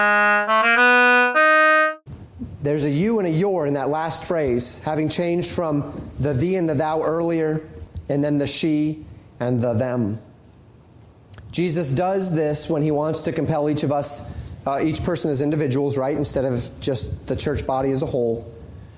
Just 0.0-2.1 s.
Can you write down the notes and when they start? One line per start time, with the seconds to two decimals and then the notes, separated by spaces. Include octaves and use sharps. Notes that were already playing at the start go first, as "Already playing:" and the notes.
Already playing: G#3
0.48 A3
0.63 A#3
0.77 B3
1.35 D#4